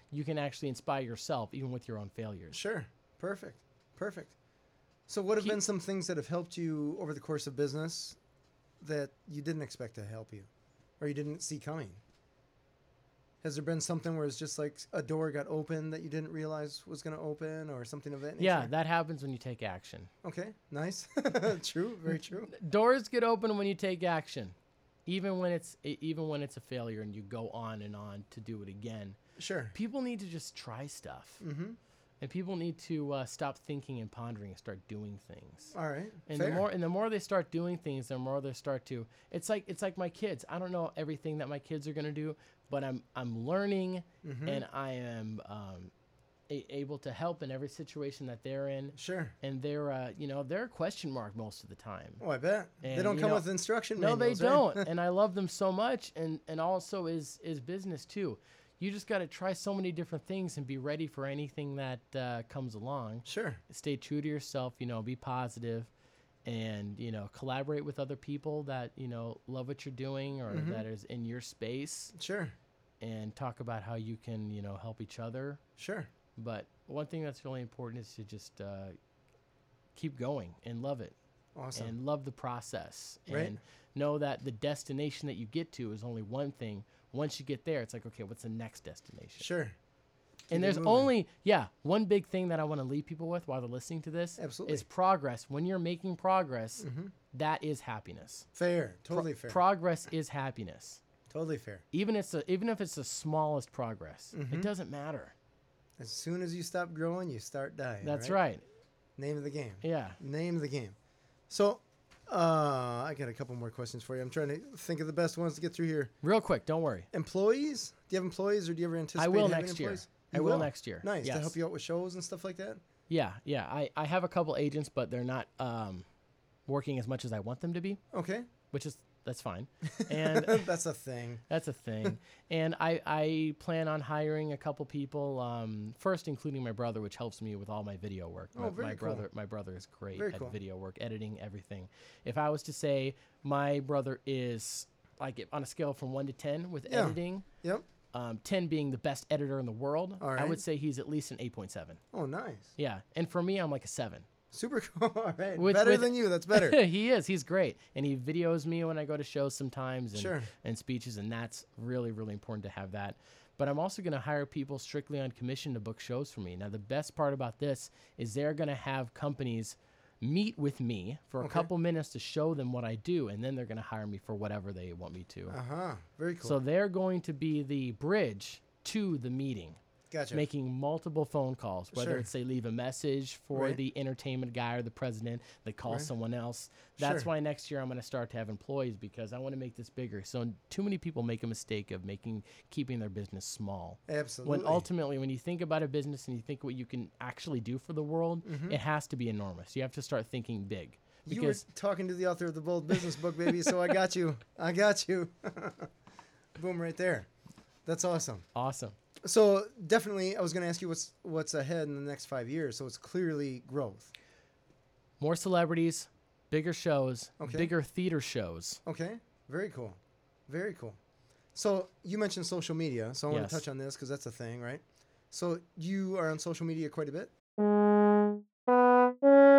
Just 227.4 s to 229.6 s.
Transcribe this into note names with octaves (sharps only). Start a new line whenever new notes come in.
G#3
B3
C#4